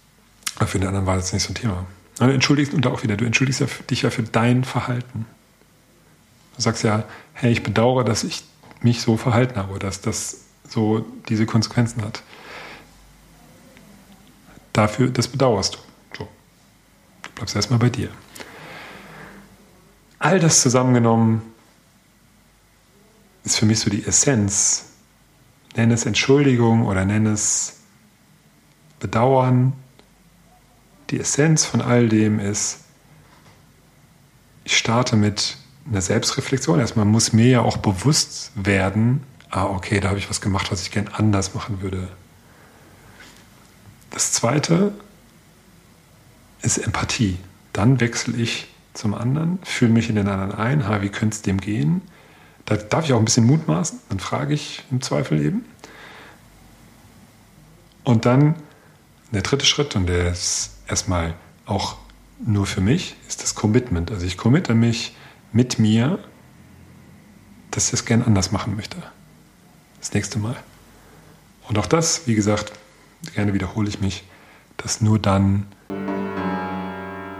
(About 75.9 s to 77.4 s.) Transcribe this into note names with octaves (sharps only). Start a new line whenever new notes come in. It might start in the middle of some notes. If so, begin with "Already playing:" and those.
Already playing: G2 D3
G2
F#2